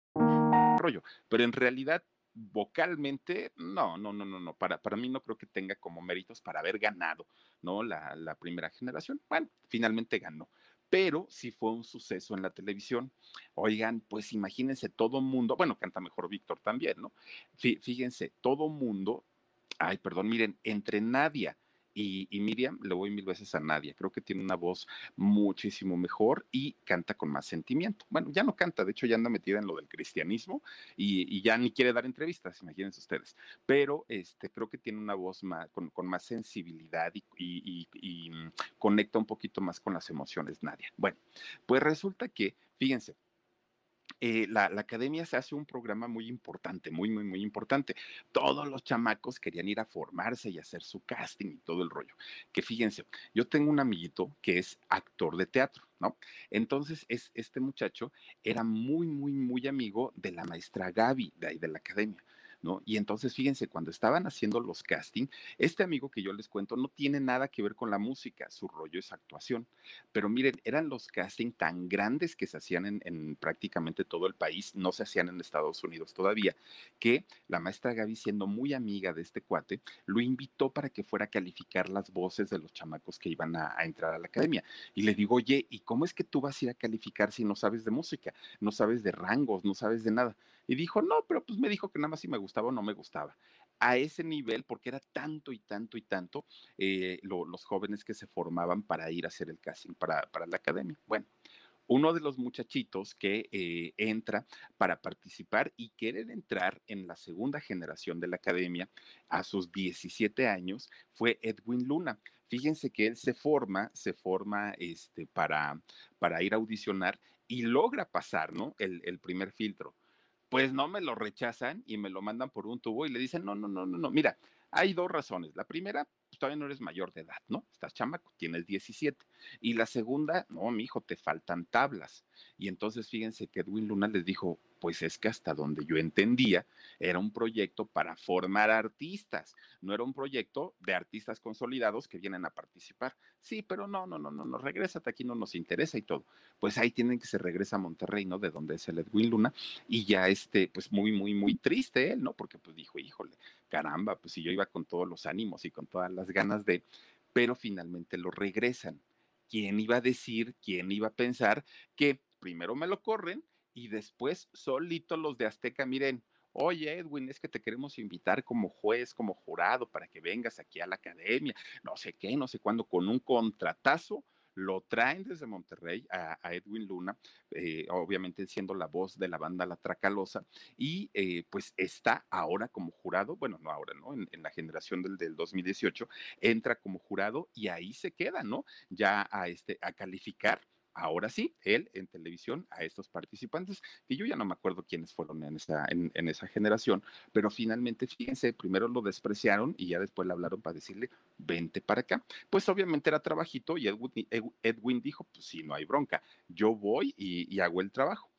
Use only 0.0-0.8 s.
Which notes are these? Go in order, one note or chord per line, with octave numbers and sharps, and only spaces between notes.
D#3 A#3
F#5 A#5